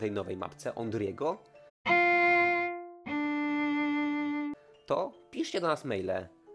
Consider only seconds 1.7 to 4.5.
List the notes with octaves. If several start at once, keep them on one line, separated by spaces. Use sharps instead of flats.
F4
D4